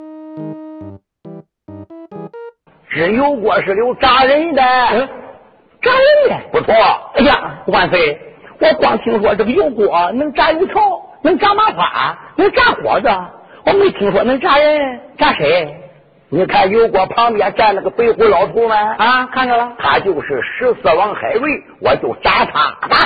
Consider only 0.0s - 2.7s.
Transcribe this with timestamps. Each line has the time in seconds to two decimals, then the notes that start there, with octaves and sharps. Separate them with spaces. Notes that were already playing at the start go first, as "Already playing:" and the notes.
Already playing: D#4
0.37 D#3 G#3
0.81 G2
1.25 E3 G3
1.68 G2 D#4
1.90 E4
2.12 E3 G3 G#4
2.34 A#4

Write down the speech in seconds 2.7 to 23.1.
支油锅是留炸人的，炸人的不错。哎呀，万岁！我光听说这个油锅能炸油条。能炸麻花，能炸火子，我没听说能炸人，炸谁？你看油锅旁边站了个白胡老头吗？啊，看见了，他就是十四王海瑞，我就扎他。